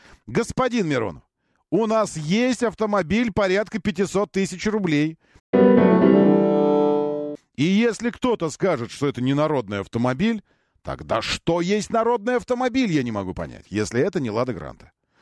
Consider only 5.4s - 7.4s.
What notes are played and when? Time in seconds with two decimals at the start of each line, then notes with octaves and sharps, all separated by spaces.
5.53 F#2 G3 B3
5.66 F#2
5.77 G2 F#3 A3
5.90 A2
6.01 C3 E3 G3
6.13 D3
6.25 D3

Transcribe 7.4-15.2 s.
И если кто-то скажет, что это не народный автомобиль, тогда что есть народный автомобиль, я не могу понять, если это не Лада Гранта.